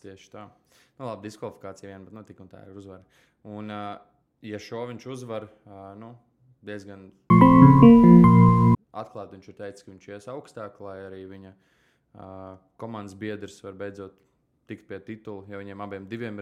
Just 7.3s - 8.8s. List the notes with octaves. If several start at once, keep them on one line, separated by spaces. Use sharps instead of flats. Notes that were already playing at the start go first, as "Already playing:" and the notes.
Already playing: A#2 F3 A3 C6 C#6
C4 B5
C#3
A#3
F3
A#2 C6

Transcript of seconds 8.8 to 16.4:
atklāti viņš ir teicis, ka viņš ies augstāk, lai arī viņa komandas biedrs var beidzot tikt pie titula. Jo viņiem abiem diviem